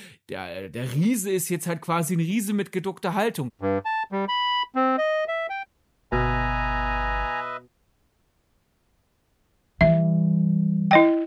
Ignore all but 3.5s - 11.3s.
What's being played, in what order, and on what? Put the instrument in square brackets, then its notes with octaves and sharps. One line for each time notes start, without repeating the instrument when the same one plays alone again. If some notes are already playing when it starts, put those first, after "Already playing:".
[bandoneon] G2
A5
G3
B5
C4
D#5
E5
G5
[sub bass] G1 [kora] B2 [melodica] B4 D#5 E5 [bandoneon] G#5 A#5
[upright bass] E3 G3 [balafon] E5
[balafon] E4 D#5 G5